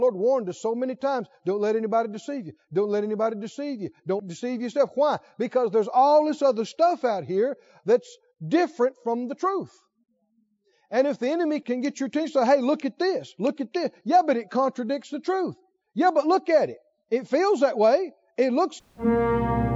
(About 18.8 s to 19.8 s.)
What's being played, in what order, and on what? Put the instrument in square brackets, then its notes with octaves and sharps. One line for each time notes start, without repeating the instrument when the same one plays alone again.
[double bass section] C2 A#2 A#3